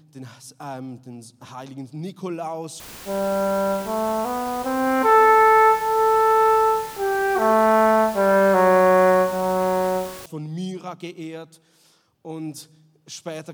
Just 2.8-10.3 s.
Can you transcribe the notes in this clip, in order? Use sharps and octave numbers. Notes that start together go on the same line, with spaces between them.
G3
A3
B3
C4
A4
A4
G4
A3
G3
F#3
F#3